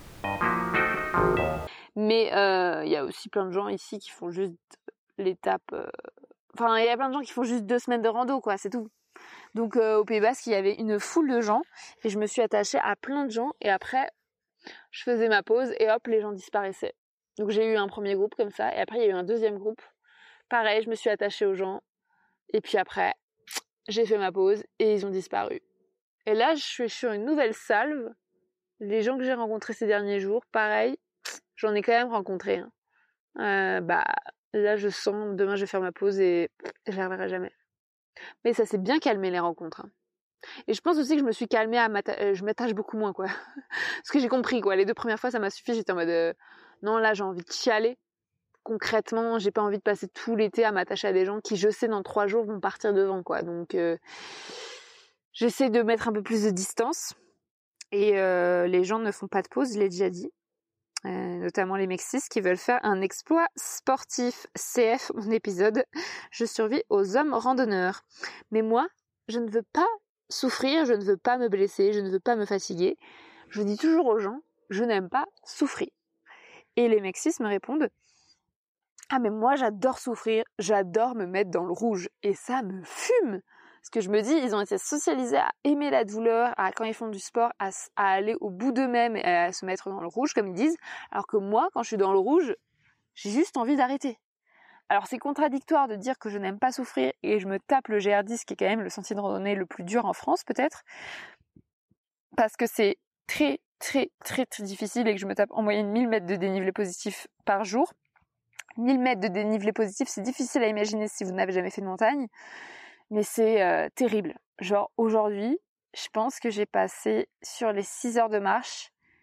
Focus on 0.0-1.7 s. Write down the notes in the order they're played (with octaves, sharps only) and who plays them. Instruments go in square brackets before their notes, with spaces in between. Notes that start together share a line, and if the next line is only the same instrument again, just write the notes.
[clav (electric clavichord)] G2 D#5
F3 A#3 E4 F#4
A3 D#4 F#4 C5 G5
D#4
G#1 C3 F3
D#2 E5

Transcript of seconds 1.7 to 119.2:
Mais euh, il y a aussi plein de gens ici qui font juste l'étape. euh, Enfin, il y a plein de gens qui font juste deux semaines de rando, quoi, c'est tout. Donc euh, au Pays Basque, il y avait une foule de gens et je me suis attachée à plein de gens et après, je faisais ma pause et hop, les gens disparaissaient. Donc j'ai eu un premier groupe comme ça et après il y a eu un deuxième groupe. Pareil, je me suis attachée aux gens et puis après, j'ai fait ma pause et ils ont disparu. Et là, je suis sur une nouvelle salve. Les gens que j'ai rencontrés ces derniers jours, pareil, j'en ai quand même rencontré. Hein. Bah là, je sens demain je vais faire ma pause et je la reverrai jamais. Mais ça s'est bien calmé les rencontres. hein. Et je pense aussi que je me suis calmée à euh, je m'attache beaucoup moins quoi. Parce que j'ai compris quoi. Les deux premières fois ça m'a suffi. J'étais en mode euh, non là j'ai envie de chialer. Concrètement, j'ai pas envie de passer tout l'été à m'attacher à des gens qui je sais dans trois jours vont partir devant quoi. Donc j'essaie de mettre un peu plus de distance. Et euh, les gens ne font pas de pause, je l'ai déjà dit. Euh, notamment les Mexis qui veulent faire un exploit sportif. CF, mon épisode, je survis aux hommes randonneurs. Mais moi, je ne veux pas souffrir, je ne veux pas me blesser, je ne veux pas me fatiguer. Je dis toujours aux gens, je n'aime pas souffrir. Et les Mexis me répondent, ah mais moi j'adore souffrir, j'adore me mettre dans le rouge. Et ça me fume parce que je me dis, ils ont été socialisés à aimer la douleur, à quand ils font du sport, à, aller au bout d'eux-mêmes et à se mettre dans le rouge, comme ils disent. Alors que moi, quand je suis dans le rouge, j'ai juste envie d'arrêter. Alors c'est contradictoire de dire que je n'aime pas souffrir et je me tape le GR10 qui est quand même le sentier de randonnée le plus dur en France peut-être. Parce que c'est très très très très difficile et que je me tape en moyenne 1000 mètres de dénivelé positif par jour. 1000 mètres de dénivelé positif, c'est difficile à imaginer si vous n'avez jamais fait de montagne mais c'est euh, terrible. Genre aujourd'hui, je pense que j'ai passé sur les 6 heures de marche,